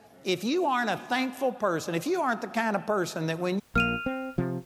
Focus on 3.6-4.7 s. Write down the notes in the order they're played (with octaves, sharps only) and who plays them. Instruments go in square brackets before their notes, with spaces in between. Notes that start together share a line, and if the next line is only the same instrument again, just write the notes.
[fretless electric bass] A#1 A#3 [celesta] F6 D#7 F7
[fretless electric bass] C4
C3 F3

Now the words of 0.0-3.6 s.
If you aren't a thankful person, if you aren't the kind of person that when